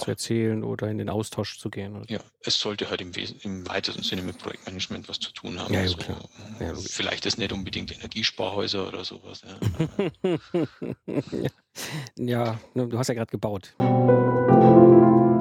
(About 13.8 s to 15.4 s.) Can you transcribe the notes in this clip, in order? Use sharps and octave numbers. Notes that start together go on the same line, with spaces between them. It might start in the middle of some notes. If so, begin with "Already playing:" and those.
Already playing: B2 G3 C4
B4
B4
C3 F3 A3 C4 G4
E4
F4
E4
F4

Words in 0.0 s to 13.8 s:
zu erzählen oder in den Austausch zu gehen. Oder? Ja, es sollte halt im, im weitesten Sinne mit Projektmanagement was zu tun haben. Ja, also, klar. Ja, vielleicht ist nicht unbedingt Energiesparhäuser oder sowas. Ja, ja ne, du hast ja gerade gebaut.